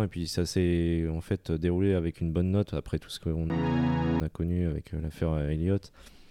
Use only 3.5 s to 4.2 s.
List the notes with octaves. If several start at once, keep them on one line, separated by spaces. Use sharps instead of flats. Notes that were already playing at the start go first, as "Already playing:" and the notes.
Already playing: E2 C#3 E3 B3 A#5
G#5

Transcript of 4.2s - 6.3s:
a connu avec euh, l'affaire Elliott.